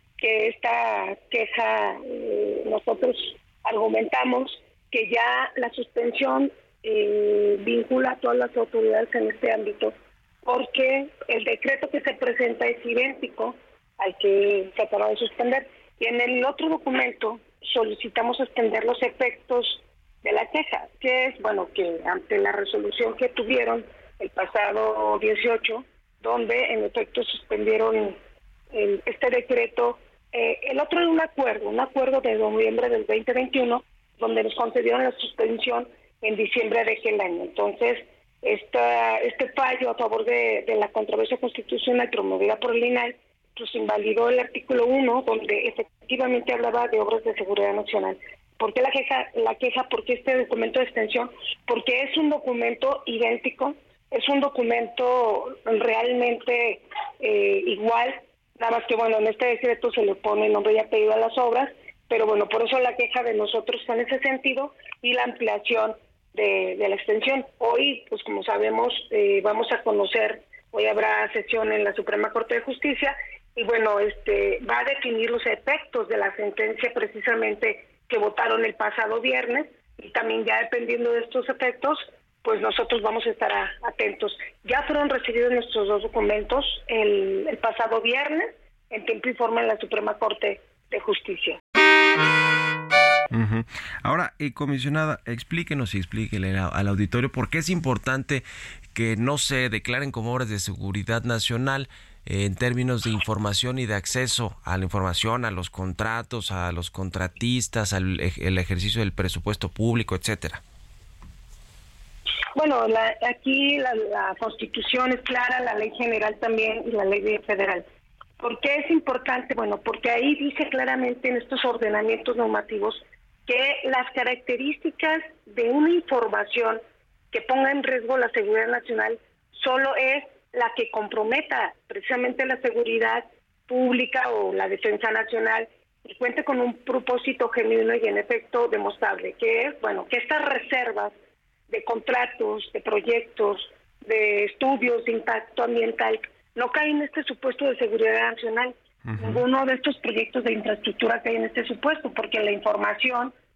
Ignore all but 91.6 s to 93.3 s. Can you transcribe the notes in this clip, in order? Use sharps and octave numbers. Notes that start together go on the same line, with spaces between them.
D#4 G4
D#3 B4
D5 F#5